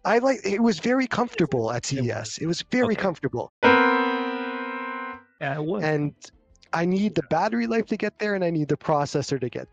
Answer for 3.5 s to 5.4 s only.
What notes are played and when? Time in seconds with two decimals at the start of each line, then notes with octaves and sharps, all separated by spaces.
3.63 B3 C4 A#4 B4